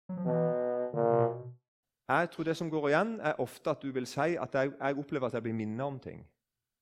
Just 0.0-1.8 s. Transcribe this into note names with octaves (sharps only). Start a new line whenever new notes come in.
F#3
F3
B2 E3
A#2 D3
C#3
C3
B2